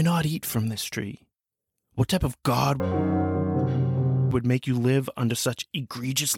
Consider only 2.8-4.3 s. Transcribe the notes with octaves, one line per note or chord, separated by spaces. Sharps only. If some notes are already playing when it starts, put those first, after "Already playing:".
Already playing: F#2 C5
D#3 F#3
F#2
D#3 F#3
C3 C5
F#3 C4
C3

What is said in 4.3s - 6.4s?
would make you live under such egregious